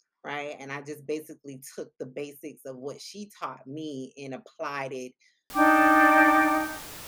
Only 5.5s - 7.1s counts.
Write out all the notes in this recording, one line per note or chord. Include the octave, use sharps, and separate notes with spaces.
D4 D#4 G5 D6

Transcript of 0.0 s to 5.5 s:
right? And I just basically took the basics of what she taught me and applied it